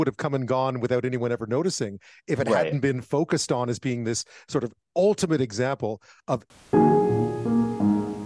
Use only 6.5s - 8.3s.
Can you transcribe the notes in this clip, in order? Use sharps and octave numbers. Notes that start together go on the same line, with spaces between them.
D#3 F#3 A#3 G#4 G#5
A#2
A#3
G#2